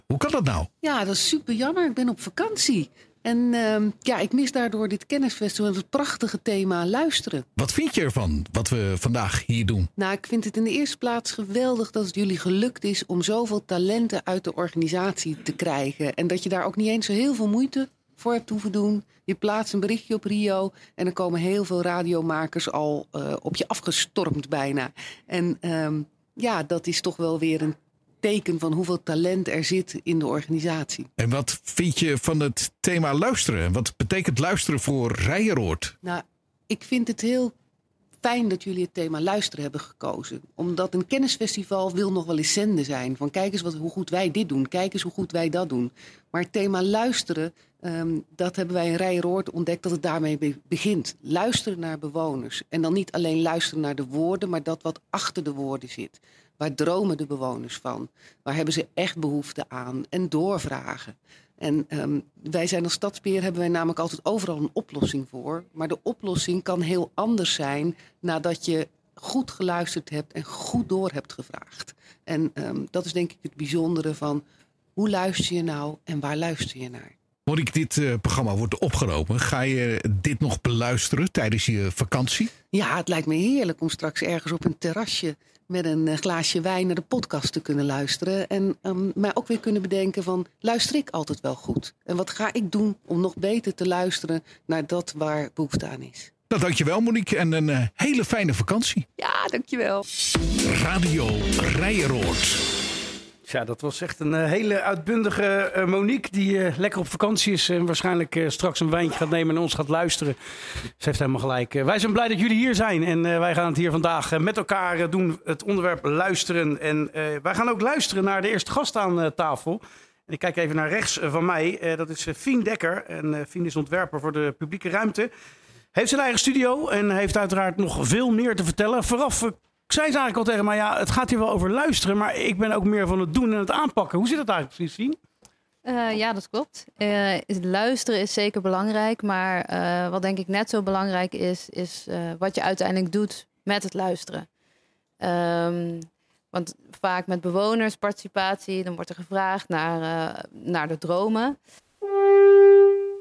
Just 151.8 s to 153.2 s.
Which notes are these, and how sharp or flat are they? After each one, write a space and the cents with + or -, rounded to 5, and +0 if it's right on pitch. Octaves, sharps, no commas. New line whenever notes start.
G4 +20